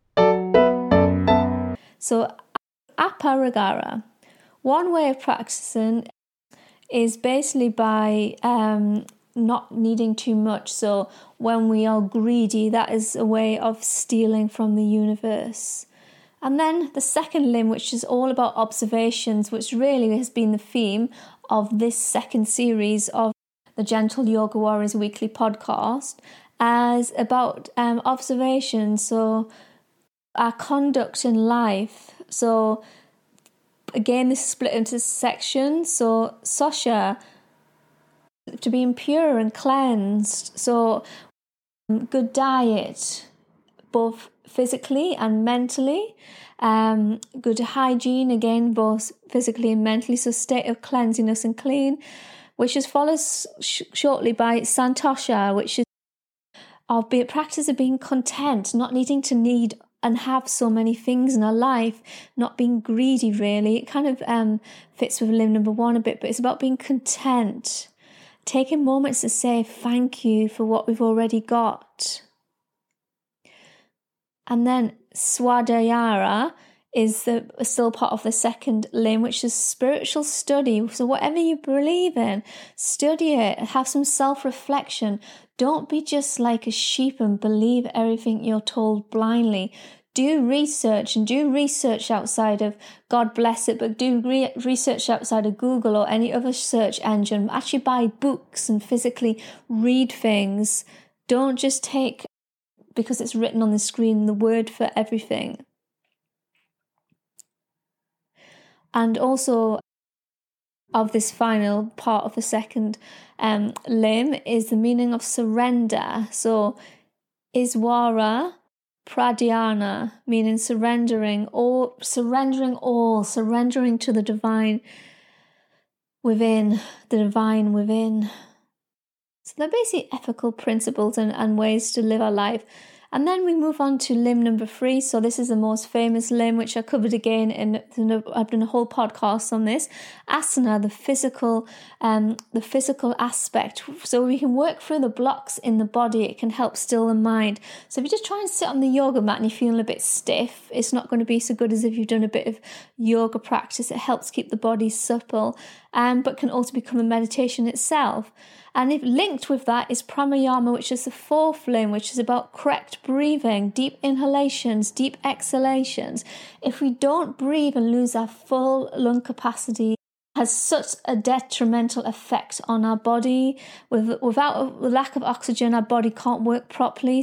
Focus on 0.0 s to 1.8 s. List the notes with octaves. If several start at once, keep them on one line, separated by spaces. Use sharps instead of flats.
F#3 A4 D5
B3 B4 E5
F#2 A4 D5
B3 E5 A5